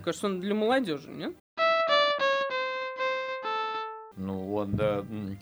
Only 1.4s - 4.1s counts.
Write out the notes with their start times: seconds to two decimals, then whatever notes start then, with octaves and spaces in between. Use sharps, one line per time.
1.58 E5
1.89 D5
2.20 C#5
2.51 C5
2.98 C5
3.44 A4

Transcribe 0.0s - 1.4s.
Мне кажется, он для молодежи, нет?